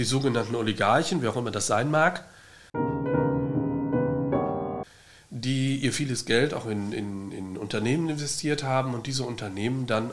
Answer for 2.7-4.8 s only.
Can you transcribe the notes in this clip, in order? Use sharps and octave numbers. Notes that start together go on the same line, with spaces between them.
E1 D#2 C#3 A#4
B4
E1 D#2 C#3 A#4
E1 D#2 C#3
E1 D#2 C#3 B4
G#1 G2 G3 A#3 C#5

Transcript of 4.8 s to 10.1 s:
die ihr vieles Geld auch in, in, in, Unternehmen investiert haben und diese Unternehmen dann